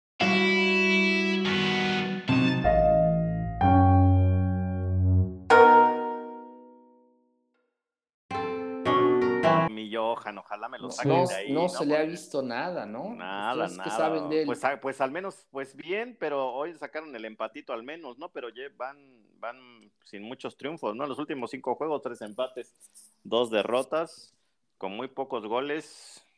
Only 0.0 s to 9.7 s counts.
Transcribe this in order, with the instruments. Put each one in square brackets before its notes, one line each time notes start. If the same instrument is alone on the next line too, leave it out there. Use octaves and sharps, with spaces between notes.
[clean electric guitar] G3 F#4 F5 [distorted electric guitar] E4
[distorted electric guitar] D#3 B3
[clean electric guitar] C3 F#3 D#4 [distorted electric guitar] A5
[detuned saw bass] A1 [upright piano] D#5 F5
[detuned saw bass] F#2 [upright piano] C#4 G5
[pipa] B3 D#4 F#4 A#4
[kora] C4 A4
B2 C#4 D4
A#4
E3 C4 C#4 E4